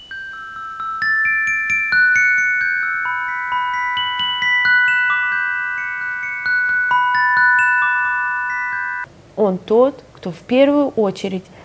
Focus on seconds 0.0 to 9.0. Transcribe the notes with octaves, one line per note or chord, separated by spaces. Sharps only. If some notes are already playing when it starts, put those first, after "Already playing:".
Already playing: F#7
G6
E6
E6
E6
A6
D7
D7
D7
F#6
C#7
C#7
G6
E6
B5
B6
B5
B6
F#7
F#7
B6
F#6
E7
D6
G6
E7
C#7
F#6
C#7
F#6
F#6
B5
A6
F#6
E7
D6
D6
D6
B6
G6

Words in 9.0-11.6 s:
Он тот, кто в первую очередь